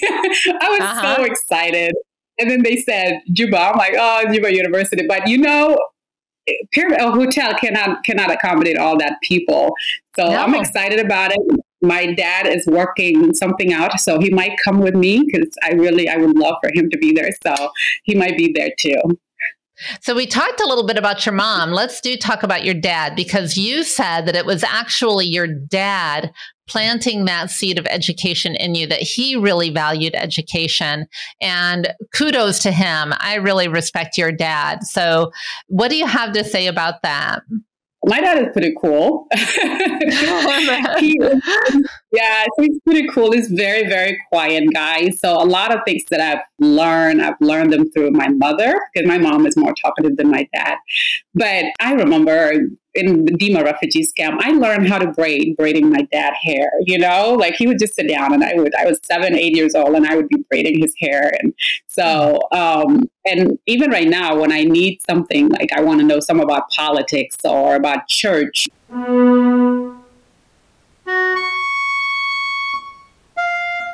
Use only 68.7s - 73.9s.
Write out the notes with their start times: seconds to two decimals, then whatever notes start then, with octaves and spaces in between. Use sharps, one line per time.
68.93 B3
71.07 F#4
71.36 C#6
73.37 F5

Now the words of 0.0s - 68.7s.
I was uh-huh. so excited, and then they said Juba. I'm like, oh, Juba University. But you know, Pyramid Hotel cannot cannot accommodate all that people. So no. I'm excited about it. My dad is working something out, so he might come with me because I really I would love for him to be there. So he might be there too. So we talked a little bit about your mom. Let's do talk about your dad because you said that it was actually your dad planting that seed of education in you that he really valued education and kudos to him. I really respect your dad. So what do you have to say about that? my dad is pretty cool. he, yeah, he's pretty cool. He's very, very quiet guy. So a lot of things that I've learned, I've learned them through my mother because my mom is more talkative than my dad. But I remember in the Dima refugee camp, I learned how to braid, braiding my dad hair, you know, like he would just sit down and I would, I was seven, eight years old and I would be braiding his hair. And so, um, and even right now, when I need something, like I want to know some about politics or about church,